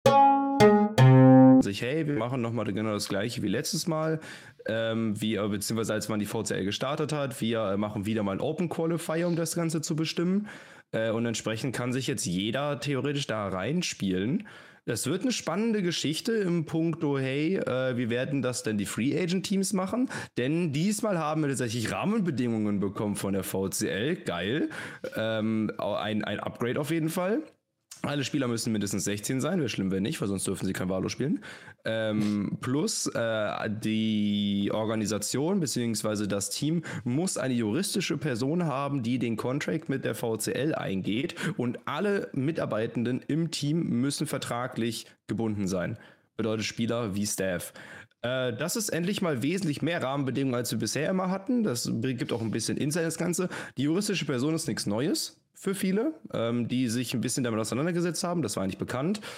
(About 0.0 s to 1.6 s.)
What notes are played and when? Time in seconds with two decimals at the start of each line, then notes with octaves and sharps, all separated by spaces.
0.06 C#4
0.60 G#3
0.98 C3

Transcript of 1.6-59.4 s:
sich, hey, wir machen nochmal genau das gleiche wie letztes Mal, ähm, wir, beziehungsweise als man die VCL gestartet hat, wir machen wieder mal ein Open Qualifier, um das Ganze zu bestimmen. Äh, und entsprechend kann sich jetzt jeder theoretisch da reinspielen. Es wird eine spannende Geschichte im Punkto, hey, äh, wie werden das denn die Free Agent Teams machen? Denn diesmal haben wir tatsächlich Rahmenbedingungen bekommen von der VCL. Geil. Ähm, ein, ein Upgrade auf jeden Fall. Alle Spieler müssen mindestens 16 sein, wäre schlimm, wenn nicht, weil sonst dürfen sie kein Valo spielen. Ähm, plus äh, die Organisation bzw. das Team muss eine juristische Person haben, die den Contract mit der VCL eingeht und alle Mitarbeitenden im Team müssen vertraglich gebunden sein. Bedeutet Spieler wie Staff. Äh, das ist endlich mal wesentlich mehr Rahmenbedingungen, als wir bisher immer hatten. Das gibt auch ein bisschen Insight ins Ganze. Die juristische Person ist nichts Neues für viele, ähm, die sich ein bisschen damit auseinandergesetzt haben, das war eigentlich bekannt,